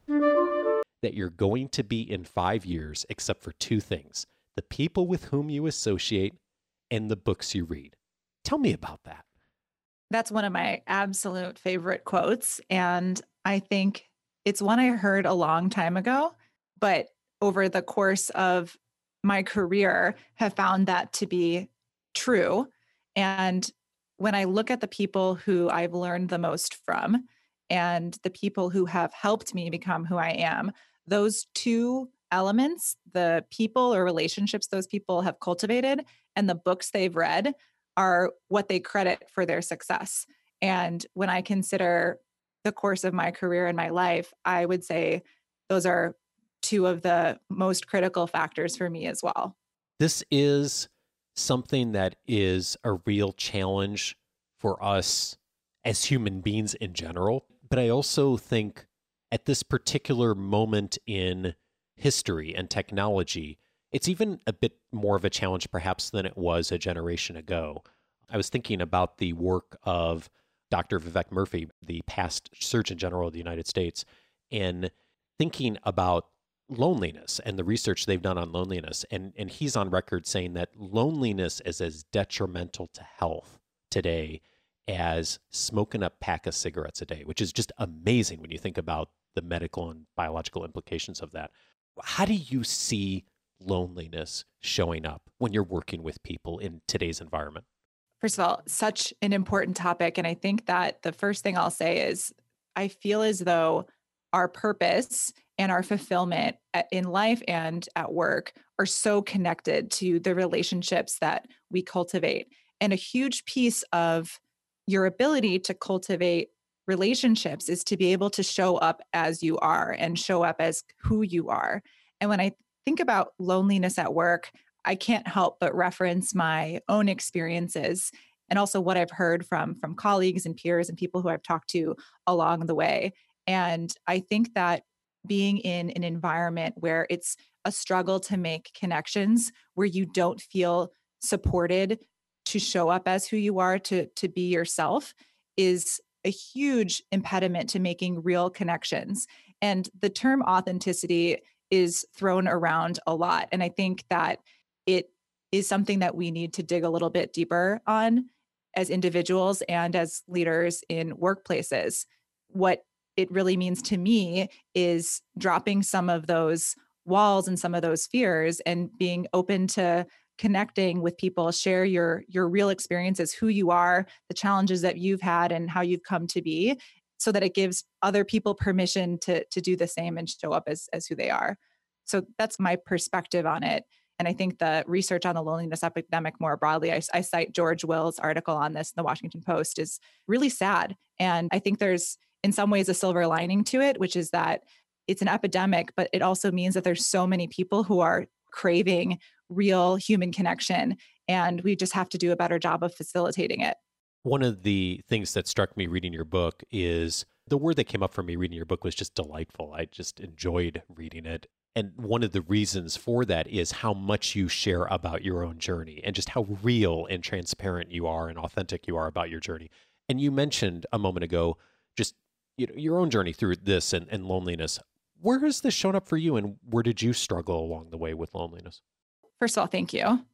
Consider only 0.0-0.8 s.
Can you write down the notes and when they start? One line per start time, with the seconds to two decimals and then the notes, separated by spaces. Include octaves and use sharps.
0.08 D4
0.21 D5
0.36 F4
0.50 D5
0.64 A4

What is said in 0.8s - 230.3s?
that you're going to be in five years, except for two things the people with whom you associate and the books you read. Tell me about that. That's one of my absolute favorite quotes. And I think it's one I heard a long time ago, but over the course of my career have found that to be true. And when I look at the people who I've learned the most from and the people who have helped me become who I am, those two elements, the people or relationships those people have cultivated and the books they've read, are what they credit for their success. And when I consider the course of my career and my life, I would say those are two of the most critical factors for me as well. This is something that is a real challenge for us as human beings in general. But I also think at this particular moment in history and technology, it's even a bit more of a challenge perhaps than it was a generation ago. I was thinking about the work of Dr. Vivek Murthy, the past Surgeon General of the United States, in thinking about loneliness and the research they've done on loneliness. And, and he's on record saying that loneliness is as detrimental to health today as smoking a pack of cigarettes a day, which is just amazing when you think about the medical and biological implications of that. How do you see loneliness showing up when you're working with people in today's environment? First of all, such an important topic. And I think that the first thing I'll say is I feel as though our purpose and our fulfillment in life and at work are so connected to the relationships that we cultivate. And a huge piece of your ability to cultivate relationships is to be able to show up as you are and show up as who you are. And when I think about loneliness at work, I can't help but reference my own experiences and also what I've heard from from colleagues and peers and people who I've talked to along the way. And I think that being in an environment where it's a struggle to make connections, where you don't feel supported to show up as who you are, to, to be yourself, is a huge impediment to making real connections. And the term authenticity is thrown around a lot. And I think that it is something that we need to dig a little bit deeper on as individuals and as leaders in workplaces. What it really means to me is dropping some of those walls and some of those fears and being open to connecting with people share your your real experiences who you are the challenges that you've had and how you've come to be so that it gives other people permission to to do the same and show up as as who they are so that's my perspective on it and I think the research on the loneliness epidemic more broadly, I, I, cite George Will's article on this in the Washington Post, is really sad. And I think there's, in some ways, a silver lining to it, which is that it's an epidemic, but it also means that there's so many people who are craving real human connection. And we just have to do a better job of facilitating it. One of the things that struck me reading your book is the word that came up for me reading your book was just delightful. I just enjoyed reading it. And one of the reasons for that is how much you share about your own journey and just how real and transparent you are and authentic you are about your journey. And you mentioned a moment ago just you know, your own journey through this and, and loneliness. Where has this shown up for you and where did you struggle along the way with loneliness? First of all, thank you.